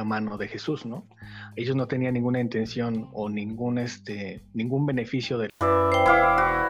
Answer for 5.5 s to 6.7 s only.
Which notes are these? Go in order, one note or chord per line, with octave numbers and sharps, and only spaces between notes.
F#2 E3 D5 E5
C5 G5
E1 E4 F5 D6
F#4